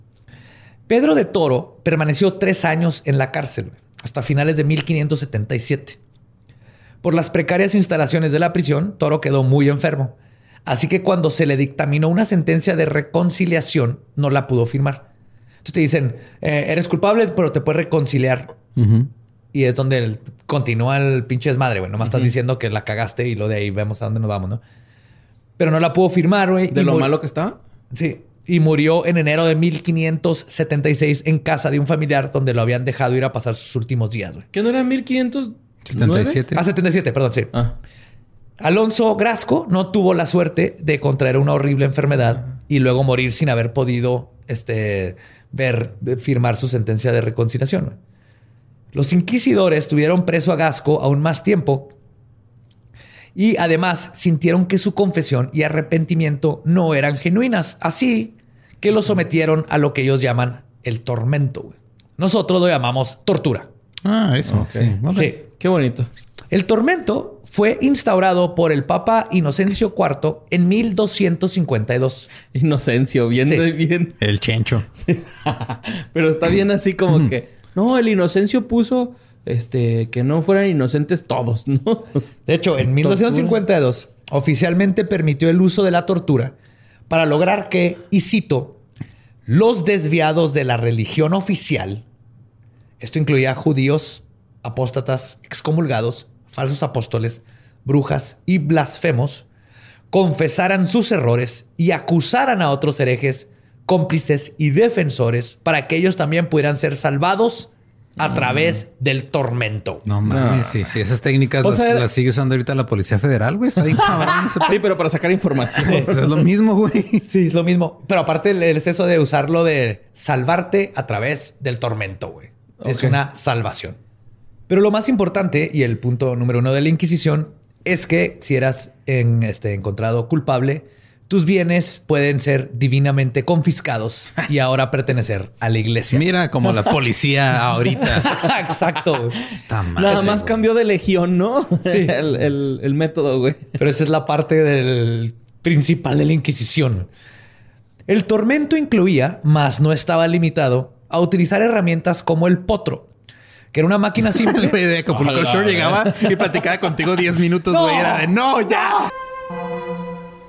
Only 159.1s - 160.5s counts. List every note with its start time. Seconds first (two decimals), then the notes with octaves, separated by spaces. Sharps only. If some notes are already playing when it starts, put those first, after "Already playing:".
Already playing: C5
159.50 F3 B4
159.72 F3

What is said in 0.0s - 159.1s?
Pedro de Toro permaneció tres años en la cárcel hasta finales de 1577. Por las precarias instalaciones de la prisión, Toro quedó muy enfermo. Así que cuando se le dictaminó una sentencia de reconciliación, no la pudo firmar. Entonces te dicen, eh, eres culpable, pero te puedes reconciliar. Y es donde el- continúa el pinche desmadre, güey. Nomás estás diciendo que la cagaste y lo de ahí vemos a dónde nos vamos, ¿no? Pero no la pudo firmar, güey. De lo malo que está. Sí. Y murió en enero de 1576 en casa de un familiar donde lo habían dejado ir a pasar sus últimos días, güey. ¿Qué no era 1500? 77. Ah, 77, perdón, sí. Ah. Alonso Grasco no tuvo la suerte de contraer una horrible enfermedad y luego morir sin haber podido este, ver, firmar su sentencia de reconciliación. Los inquisidores tuvieron preso a Gasco aún más tiempo y además sintieron que su confesión y arrepentimiento no eran genuinas, así que lo sometieron a lo que ellos llaman el tormento. güey. Nosotros lo llamamos tortura. Ah, eso. Sí. Qué bonito. El tormento fue instaurado por el Papa Inocencio IV en 1252. Inocencio, bien, Sí. bien. El chencho. Pero está bien así como que. No, el Inocencio puso este que no fueran inocentes todos, ¿no? De hecho, en 1252 oficialmente permitió el uso de la tortura para lograr que, y cito, los desviados de la religión oficial, esto incluía judíos, apóstatas, excomulgados, falsos apóstoles, brujas y blasfemos, confesaran sus errores y acusaran a otros herejes, cómplices y defensores para que ellos también pudieran ser salvados a través del tormento. No mames, sí, sí. Esas técnicas las, sea- las sigue usando ahorita la Policía Federal, güey. Está bien cabrón Sí, pero para sacar información. Pues es lo mismo, güey. Sí, es lo mismo. Pero aparte el exceso de usarlo de salvarte a través del tormento, güey. Es una salvación. Pero lo más importante y el punto número uno de la Inquisición es que si eras en, este, encontrado culpable, tus bienes pueden ser divinamente confiscados y ahora pertenecer a la iglesia. Mira como la policía ahorita. Exacto. Nada más güey. cambió de legión, ¿no? Sí. El, el- el método, güey. Pero esa es la parte del principal de la Inquisición. El tormento incluía, mas no estaba limitado, a utilizar herramientas como el potro, que era una máquina El simple. güey de Acapulco A la Shore llegaba y platicaba contigo 10 minutos, No. güey. Era de no, ya,